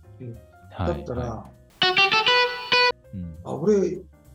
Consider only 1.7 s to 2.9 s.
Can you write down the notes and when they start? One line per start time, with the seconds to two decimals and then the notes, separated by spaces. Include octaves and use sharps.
1.83 F#4
1.98 G4
2.13 A4
2.28 B4
2.73 B4